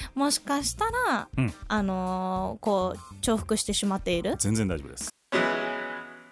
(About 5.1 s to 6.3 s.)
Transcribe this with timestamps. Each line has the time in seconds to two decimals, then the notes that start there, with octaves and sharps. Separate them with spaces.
5.32 E3 F#3 G#3 B3 C#4